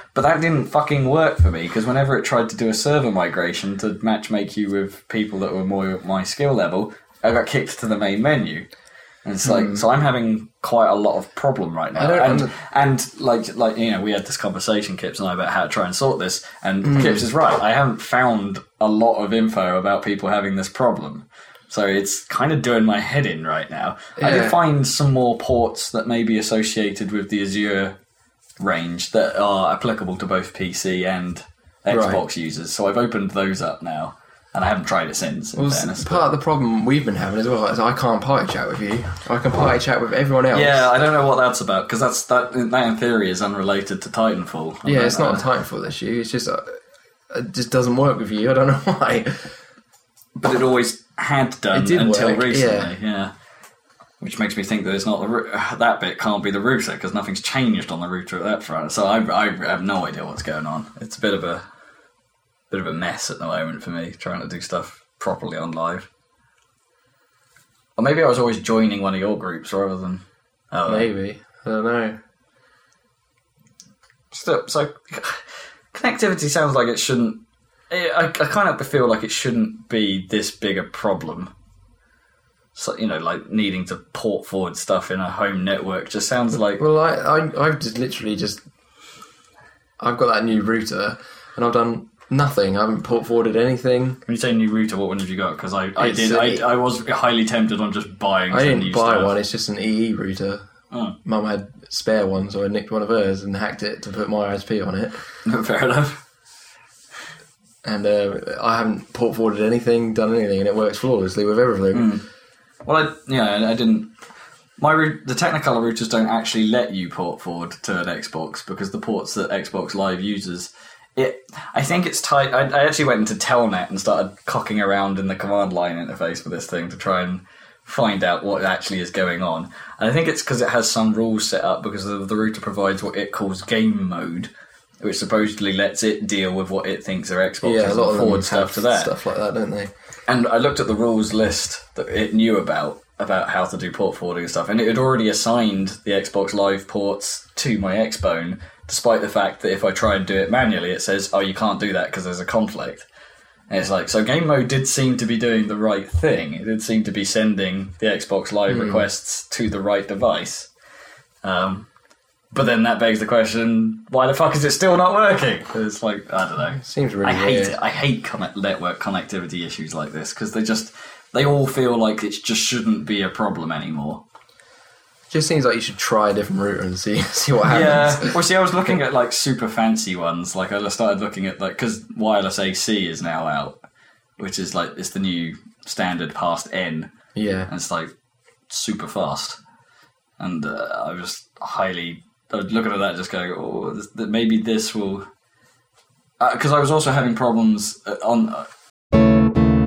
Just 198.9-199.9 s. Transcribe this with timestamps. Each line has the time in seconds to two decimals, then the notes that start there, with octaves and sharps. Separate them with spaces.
199.12 D#2 C#3 E3 A3 C#5
199.55 D#2 C#3 E3 A3